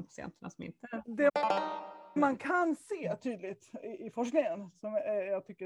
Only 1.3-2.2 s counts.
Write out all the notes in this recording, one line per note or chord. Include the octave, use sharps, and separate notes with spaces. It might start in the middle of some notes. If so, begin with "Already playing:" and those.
D4
A3
G3
D#4